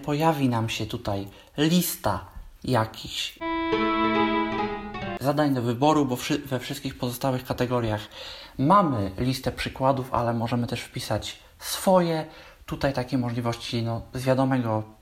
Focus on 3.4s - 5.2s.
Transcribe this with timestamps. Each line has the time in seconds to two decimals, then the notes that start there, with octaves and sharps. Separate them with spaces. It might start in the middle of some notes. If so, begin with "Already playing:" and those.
Already playing: E4
3.72 A3 A4
4.04 A4
4.15 G#3 G#4
4.52 G4
4.58 G#3 G#4
4.94 F#4
5.02 G3 F4